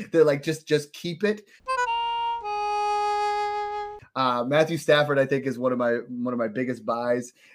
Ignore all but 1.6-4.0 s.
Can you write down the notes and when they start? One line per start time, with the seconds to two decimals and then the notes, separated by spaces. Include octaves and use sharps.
1.69 C5
1.77 B4
1.87 A#4
2.43 G#4